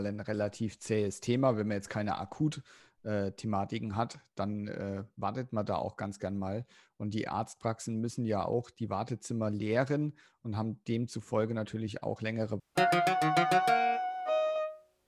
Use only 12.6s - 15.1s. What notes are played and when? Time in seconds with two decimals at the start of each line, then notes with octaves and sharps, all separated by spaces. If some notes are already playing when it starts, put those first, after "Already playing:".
12.77 F#3 F5
12.92 F3
13.07 F#3 F#5
13.22 D#3
13.37 F3
13.51 F#3
13.67 A#3
14.27 D#5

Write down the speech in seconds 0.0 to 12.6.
ein relativ zähes Thema, wenn man jetzt keine akut äh, hat, dann äh, wartet man da auch ganz gern mal. Und die Arztpraxen müssen ja auch die Wartezimmer leeren und haben demzufolge natürlich auch längere